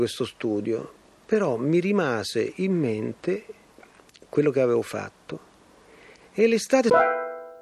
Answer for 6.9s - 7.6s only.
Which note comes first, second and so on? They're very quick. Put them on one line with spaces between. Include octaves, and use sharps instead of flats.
B4 E5 F5 G5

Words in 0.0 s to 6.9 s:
questo studio, però mi rimase in mente quello che avevo fatto. E l'estate